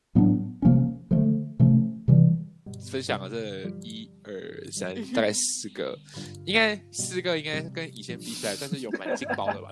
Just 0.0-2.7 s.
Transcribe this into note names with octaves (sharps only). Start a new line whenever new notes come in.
A2 F#3 B3 D4
C3 F3 A#3 C#4
D3 F3 A3
C3 F3 A3 C#4
C3 E3 G3